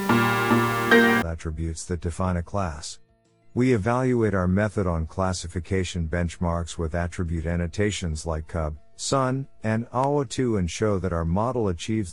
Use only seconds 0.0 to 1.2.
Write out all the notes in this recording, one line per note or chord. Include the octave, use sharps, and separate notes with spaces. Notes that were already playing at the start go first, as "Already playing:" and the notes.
Already playing: G3
A#2
A#2
A#3 G6 A#6